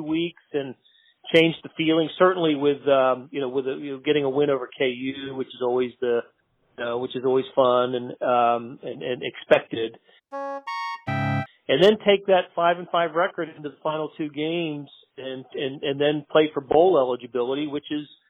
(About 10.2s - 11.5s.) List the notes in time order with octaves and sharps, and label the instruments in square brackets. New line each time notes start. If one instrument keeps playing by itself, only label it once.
[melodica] C#4
A#5 C#6
[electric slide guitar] G#2 C#3 [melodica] E5 G5